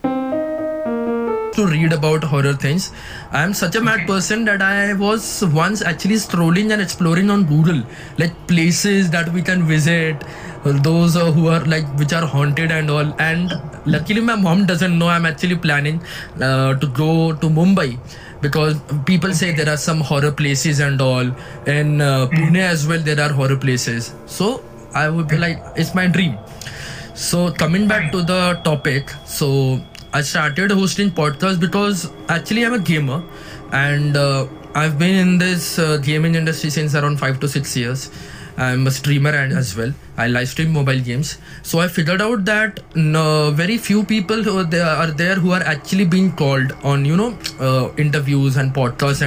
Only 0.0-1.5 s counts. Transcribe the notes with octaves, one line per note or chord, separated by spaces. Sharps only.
C4
D#4
D#4
A#3
A#3
A4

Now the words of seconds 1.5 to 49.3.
to read about horror things. I am such a mad person that I was once actually strolling and exploring on Google, like places that we can visit, those uh, who are like which are haunted and all. And luckily, my mom doesn't know I'm actually planning uh, to go to Mumbai because people say there are some horror places and all. In uh, pune as well there are horror places. So i would be like it's my dream. So coming back to the topic. So i started hosting podcast because actually i'm a gamer. And uh, i've been in this uh, gaming industry since around 5 to 6 years. I'm a streamer and as well i live stream mobile games. So i figured out that no, very few people who are there, are there who are actually being called on you know uh, interviews and podcasts